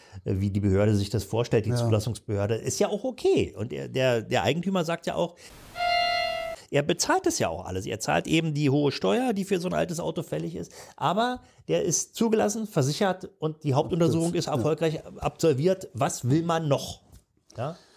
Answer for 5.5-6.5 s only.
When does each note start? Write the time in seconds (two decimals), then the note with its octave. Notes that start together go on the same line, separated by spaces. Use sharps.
5.74 E5 F5